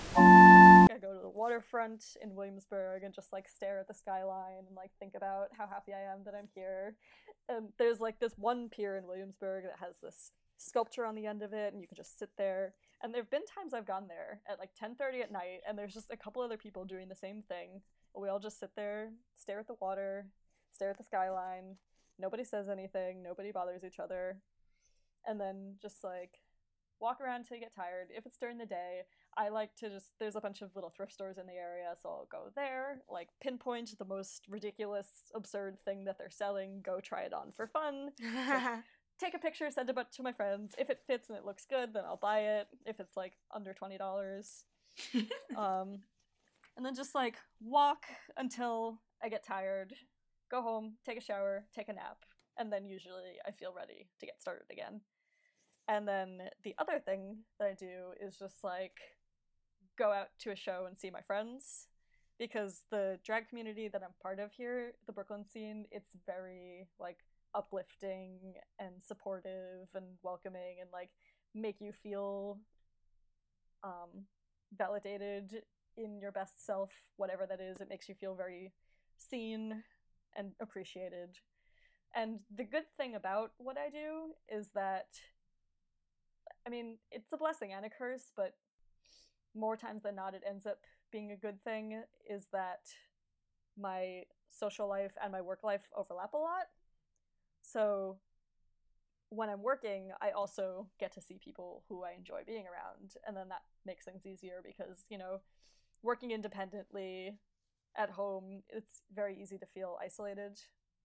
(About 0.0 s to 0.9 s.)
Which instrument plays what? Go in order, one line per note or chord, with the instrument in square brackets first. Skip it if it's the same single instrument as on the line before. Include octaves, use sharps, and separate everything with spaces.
[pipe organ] F#3 A#3 C#4 F4 [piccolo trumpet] A5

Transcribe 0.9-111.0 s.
I go to the waterfront in Williamsburg and just like stare at the skyline and like think about how happy I am that I'm here. And there's like this one pier in Williamsburg that has this sculpture on the end of it and you can just sit there. And there have been times i've gone there at like 10.30 at night and there's just a couple other people doing the same thing. We all just sit there stare at the water stare at the skyline. Nobody says anything. Nobody bothers each other. And then just like walk around till you get tired. If it's during the day i like to just there's a bunch of little thrift stores in the area so i'll go there like pinpoint the most ridiculous absurd thing that they're selling. Go try it on for fun take a picture, send it to my friends. If it fits and it looks good, then I'll buy it. If it's like under twenty dollars, um, and then just like walk until I get tired, go home, take a shower, take a nap, and then usually I feel ready to get started again. And then the other thing that I do is just like go out to a show and see my friends because the drag community that I'm part of here, the Brooklyn scene, it's very like uplifting and supportive and welcoming and like make you feel um validated in your best self whatever that is. It makes you feel very seen and appreciated. And the good thing about what i do is that i mean it's a blessing and a curse but more times than not it ends up being a good thing is that my social life and my work life overlap a lot so when I'm working, I also get to see people who I enjoy being around. And then that makes things easier because, you know, working independently at home, it's very easy to feel isolated